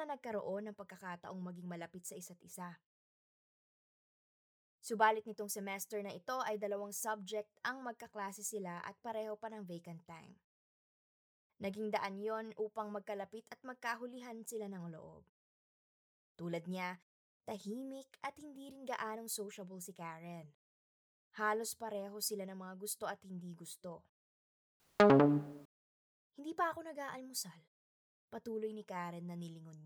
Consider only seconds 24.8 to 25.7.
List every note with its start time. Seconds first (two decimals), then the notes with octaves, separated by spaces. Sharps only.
25.00 G#3
25.10 C#3
25.19 D3